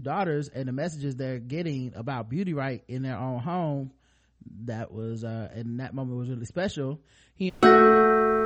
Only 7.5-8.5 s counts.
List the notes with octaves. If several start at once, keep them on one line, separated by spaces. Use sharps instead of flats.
A3 F#4 E6 G6 A#6